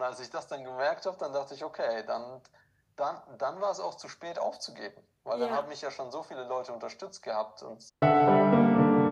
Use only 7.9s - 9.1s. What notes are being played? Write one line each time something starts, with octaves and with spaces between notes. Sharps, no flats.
D3 E5 F#5
G3
A#3
D3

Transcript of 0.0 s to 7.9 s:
als ich das dann gemerkt habe, dann dachte ich, okay, dann, dann, dann war es auch zu spät aufzugeben. Weil ja. dann haben mich ja schon so viele Leute unterstützt gehabt und